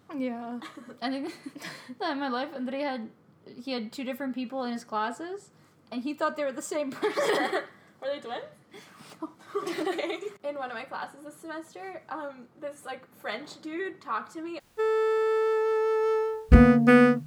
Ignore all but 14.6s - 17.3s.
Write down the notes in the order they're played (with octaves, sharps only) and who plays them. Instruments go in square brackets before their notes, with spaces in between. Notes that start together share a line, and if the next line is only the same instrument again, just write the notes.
[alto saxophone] A4
[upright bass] D3 A#3 [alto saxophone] B3
[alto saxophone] B3